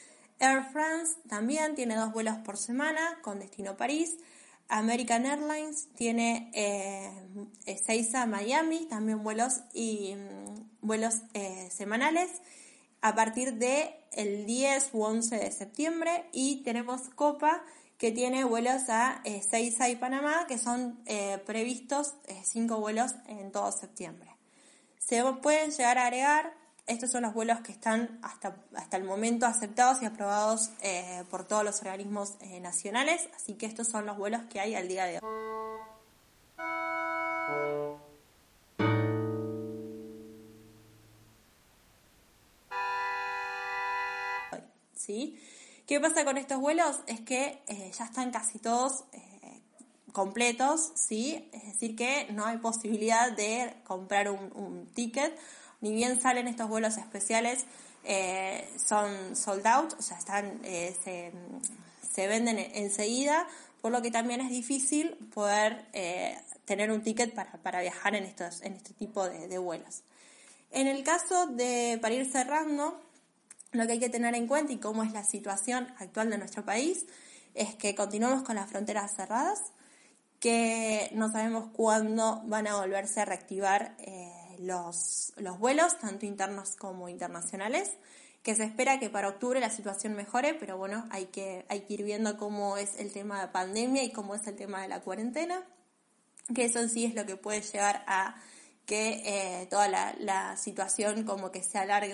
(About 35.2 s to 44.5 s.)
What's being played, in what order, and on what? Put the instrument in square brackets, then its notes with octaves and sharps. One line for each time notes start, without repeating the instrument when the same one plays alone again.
[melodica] A3
E4 F#5
[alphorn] D3
[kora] A2 D4 D#4 F#5
[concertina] G4 B4 G#5 A5 B5 F6